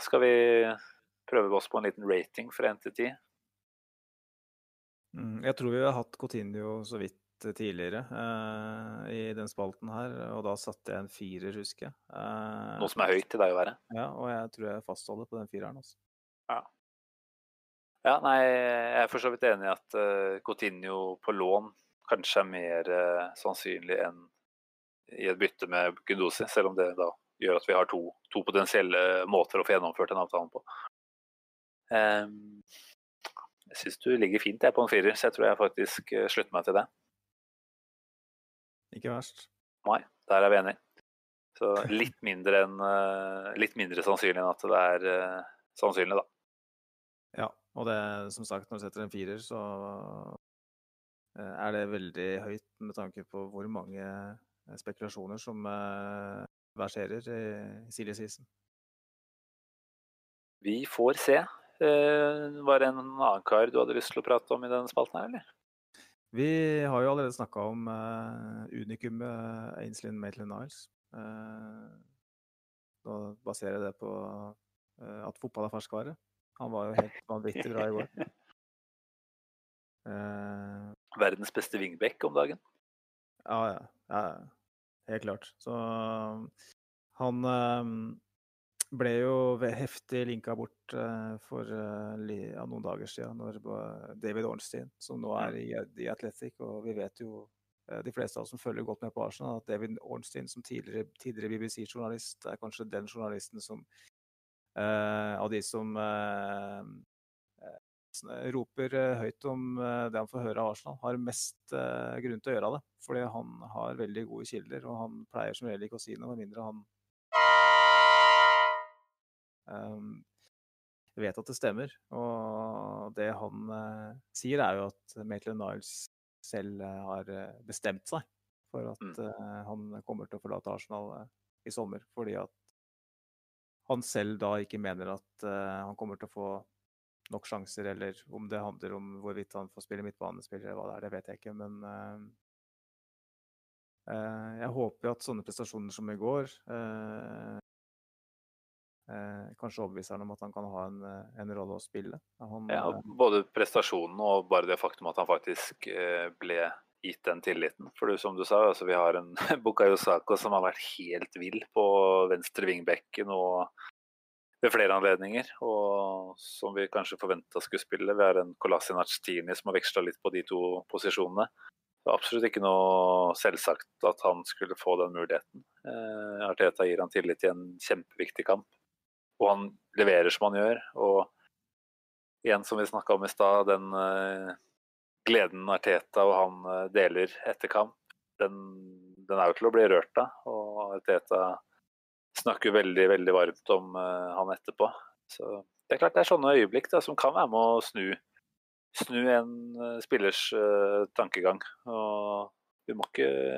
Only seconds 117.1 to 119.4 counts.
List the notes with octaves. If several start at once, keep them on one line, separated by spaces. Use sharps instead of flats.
A#4 D#5 F5 B5 C6